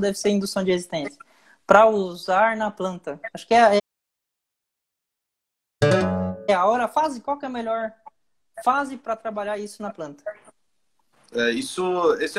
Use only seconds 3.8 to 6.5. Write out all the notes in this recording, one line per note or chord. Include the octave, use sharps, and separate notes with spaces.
D3
F#3
F#2